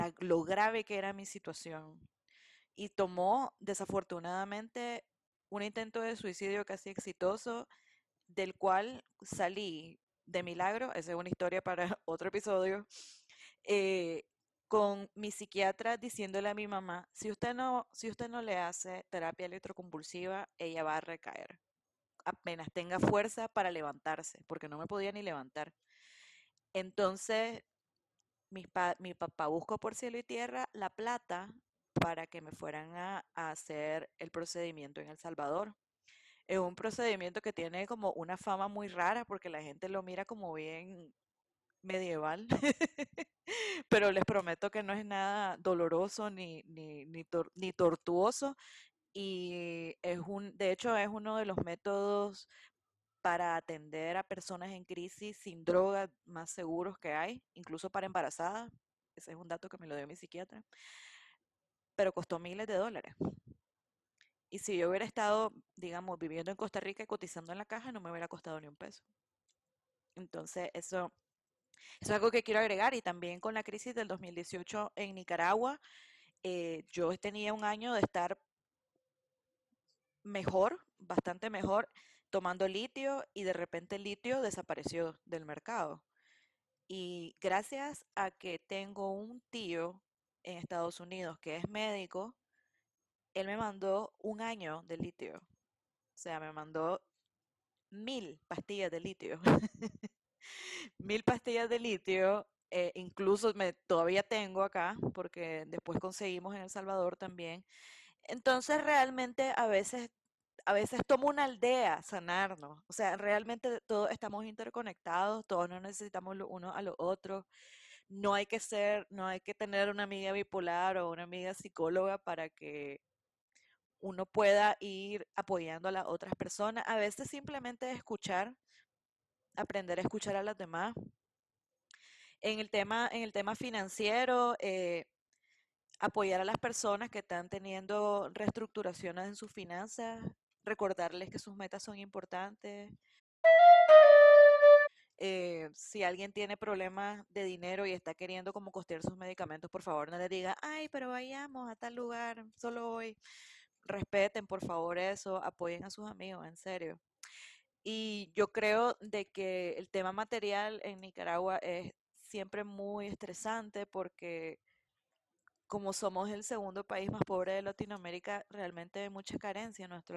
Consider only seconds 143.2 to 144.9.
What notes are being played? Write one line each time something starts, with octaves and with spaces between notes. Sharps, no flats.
E5
F5
D#5
D5
D5